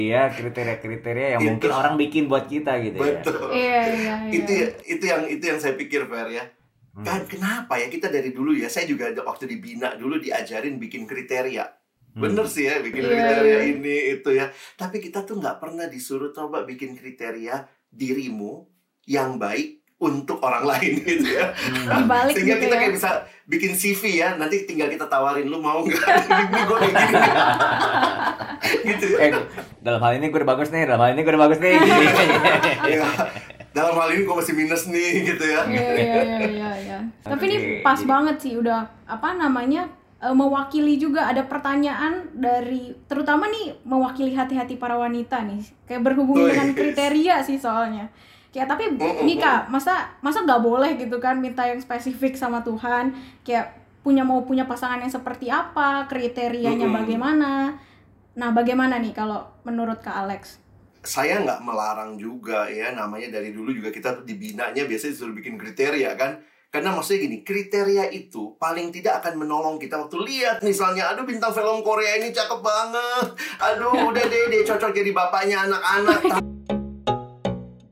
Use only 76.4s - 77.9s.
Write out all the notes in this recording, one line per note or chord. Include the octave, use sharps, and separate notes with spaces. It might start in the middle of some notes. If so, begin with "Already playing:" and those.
Already playing: C#2
C#2
B2 G#4
B1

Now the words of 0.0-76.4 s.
ya kriteria-kriteria yang Itu. mungkin orang bikin buat kita gitu ya. Betul. Iya iya iya. itu itu yang itu yang saya pikir Fer ya. Hmm. Kan kenapa ya kita dari dulu ya, saya juga ada waktu dibina dulu diajarin bikin kriteria. Hmm. Bener sih ya, bikin Iya, kriteria iya. ini itu ya. Tapi kita tuh nggak pernah disuruh coba bikin kriteria dirimu yang baik untuk orang lain gitu ya. Hmm. Balik Sehingga gitu kita ya. kayak bisa bikin CV ya, nanti tinggal kita tawarin lu mau nggak? ini gue kayak gini. gitu ya. Eh, dalam hal ini gue udah bagus nih, dalam hal ini gue udah bagus nih. Gitu. Ya, Dalam hal ini gue masih minus nih gitu ya. Iya iya iya iya. iya. Tapi ini pas banget sih udah apa namanya eh, mewakili juga ada pertanyaan dari terutama nih mewakili hati-hati para wanita nih kayak berhubungan Wih. dengan kriteria sih soalnya. Kayak tapi kak masa masa nggak boleh gitu kan minta yang spesifik sama Tuhan kayak punya mau punya pasangan yang seperti apa kriterianya Mm-mm. bagaimana. Nah bagaimana nih kalau menurut kak Alex? saya nggak melarang juga ya namanya dari dulu juga kita dibinanya biasanya disuruh bikin kriteria kan karena maksudnya gini kriteria itu paling tidak akan menolong kita waktu lihat. Misalnya aduh bintang film Korea ini cakep banget. Aduh udah deh dia cocok jadi bapaknya anak-anak.